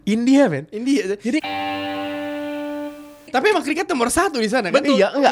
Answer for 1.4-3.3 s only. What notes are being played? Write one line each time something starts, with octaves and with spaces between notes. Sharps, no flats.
D4 G5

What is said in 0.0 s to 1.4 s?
India, men. India. Jadi-